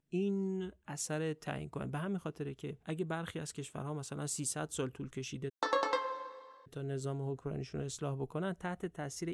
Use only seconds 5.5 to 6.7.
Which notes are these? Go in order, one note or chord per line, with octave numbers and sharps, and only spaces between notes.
A4
C#5
A4
C5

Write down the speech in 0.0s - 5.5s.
این اثر تعیین کنه به همین خاطره که اگه برخی از کشورها مثلا 300 سال طول کشیده